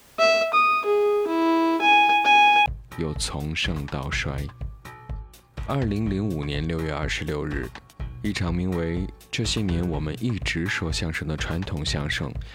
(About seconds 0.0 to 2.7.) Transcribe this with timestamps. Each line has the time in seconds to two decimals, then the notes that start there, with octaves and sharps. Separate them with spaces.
0.19 E5
0.54 D#6
0.85 G#4
1.27 E4
1.81 G#5
2.25 G#5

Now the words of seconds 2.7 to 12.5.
又从盛到衰。二零零五年六月二十六日，一场名为《这些年我们一直说相声》的传统相声，